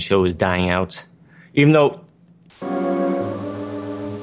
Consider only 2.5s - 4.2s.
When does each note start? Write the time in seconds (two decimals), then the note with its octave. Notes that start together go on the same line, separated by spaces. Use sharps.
2.62 F#3 G3 B3 C#4 F4 C#5
3.20 G#2 D4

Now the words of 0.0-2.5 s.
show is dying out. Even though uh,